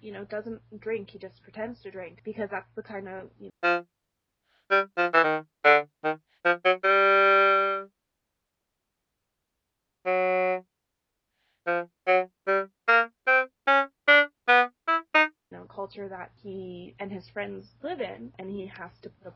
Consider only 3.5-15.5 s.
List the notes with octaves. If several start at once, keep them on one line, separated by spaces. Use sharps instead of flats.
F3
G3
F3
E3
D#3
D3
D#3
F3
F#3
G3
F#3
F3
F#3
G3
A#3
C4
C#4
D4
B3
E4
D#4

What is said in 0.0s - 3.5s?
you know doesn't drink he just pretends to drink because that's the kind of you